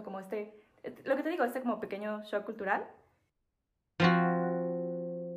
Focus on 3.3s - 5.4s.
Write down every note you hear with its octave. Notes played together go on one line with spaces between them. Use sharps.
F3 C4 F#4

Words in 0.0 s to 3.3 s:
Como este, lo que te digo, este como pequeño shock cultural.